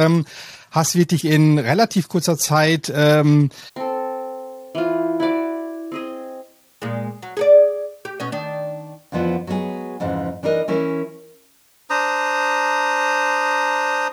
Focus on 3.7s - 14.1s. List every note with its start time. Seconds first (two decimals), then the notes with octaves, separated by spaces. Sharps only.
3.76 C4 A4
4.75 E3 F4
5.20 E4 F#4 D5
5.92 C4 G#4 D#5
6.82 A#2 G#3
7.23 F#3
7.37 G#4 A4 D5
8.05 G4
8.20 B2 C#4 D#5
8.32 D#3 D4
9.12 F2 D3 E3 F3 B3
9.47 F#3 G#3 B3 E4 G#4
10.00 F2 G#2 C#3 E3
10.43 E3 D4 D#4 A#4 D#5
10.68 E3 C#4 E4 A#4
11.90 D4 C5 A#5 D#6